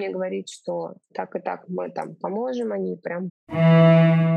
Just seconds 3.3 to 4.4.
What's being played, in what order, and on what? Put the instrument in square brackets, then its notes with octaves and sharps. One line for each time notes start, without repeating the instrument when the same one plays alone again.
[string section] E3